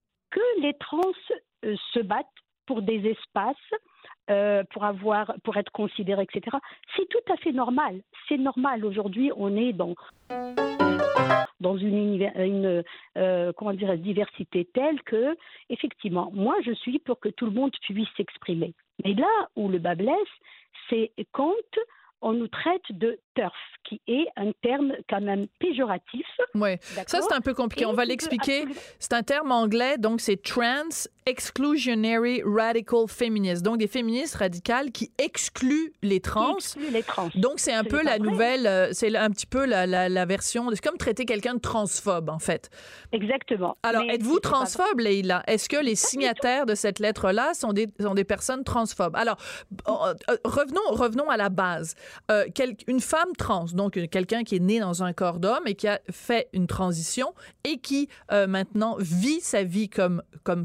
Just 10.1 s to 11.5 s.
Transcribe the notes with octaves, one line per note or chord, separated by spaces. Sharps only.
B3
C#4 A4 C#5
G2 F#3 D4 B5 F6
C#5 D5
C3 C4 C5 B5
D#5 E5 G5 C6 G#6